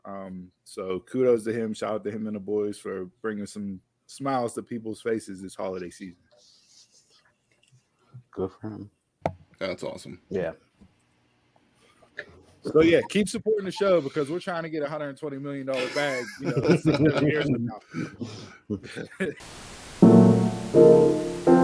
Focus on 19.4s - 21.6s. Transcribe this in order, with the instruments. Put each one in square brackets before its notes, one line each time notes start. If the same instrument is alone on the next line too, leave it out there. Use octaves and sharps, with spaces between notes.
[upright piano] A#2 F#3 A3
C#3 F3 A#3 D#4 A4
F3 C4